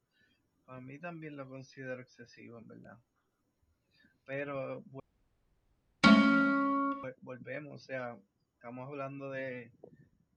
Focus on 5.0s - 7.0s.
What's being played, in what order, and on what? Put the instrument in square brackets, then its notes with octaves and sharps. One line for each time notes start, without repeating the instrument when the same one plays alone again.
[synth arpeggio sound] F3 G#3 A3 [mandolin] C#4